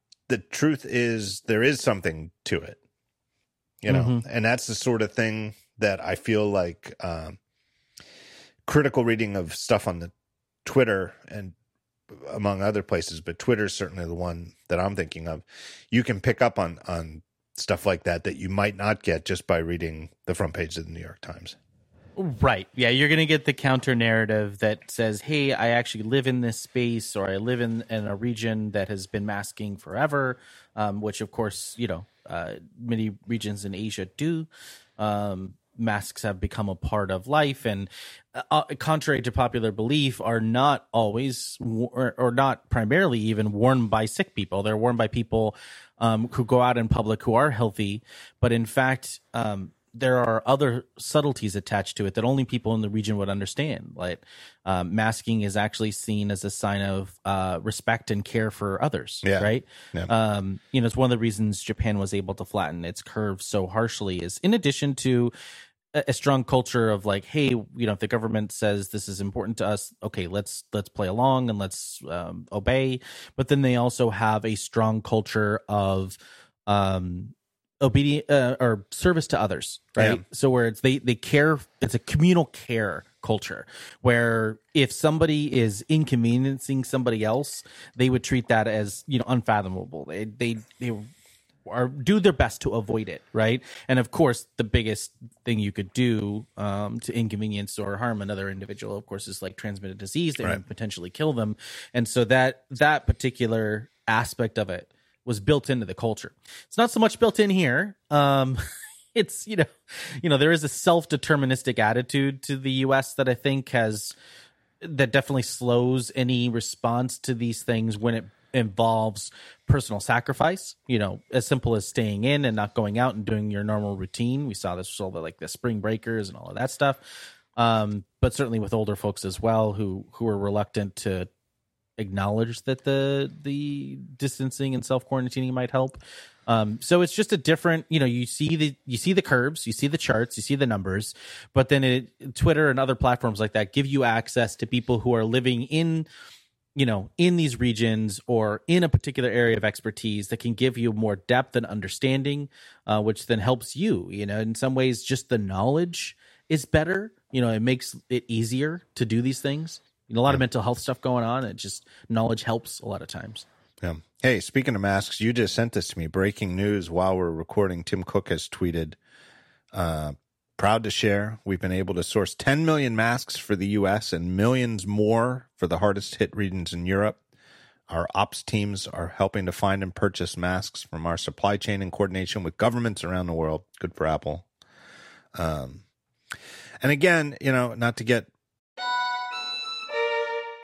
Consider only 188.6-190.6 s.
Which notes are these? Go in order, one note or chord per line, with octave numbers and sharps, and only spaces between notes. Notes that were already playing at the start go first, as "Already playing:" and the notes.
F#5 B5
E6
A#4 D5